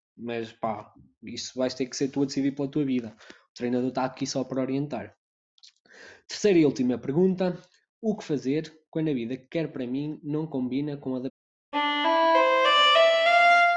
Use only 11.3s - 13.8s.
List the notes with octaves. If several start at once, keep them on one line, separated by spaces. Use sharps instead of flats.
D4
E4
C5
D5
E5
F5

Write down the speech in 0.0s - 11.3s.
Mas pá, isso vais ter que ser tu a decidir pela tua vida. O treinador está aqui só para orientar. Terceira e última pergunta: o que fazer quando a vida que quer para mim não combina com a da